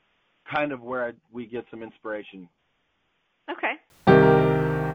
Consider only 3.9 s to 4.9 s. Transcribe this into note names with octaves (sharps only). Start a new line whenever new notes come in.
C2 C3 D#3 G4
A#4
A#4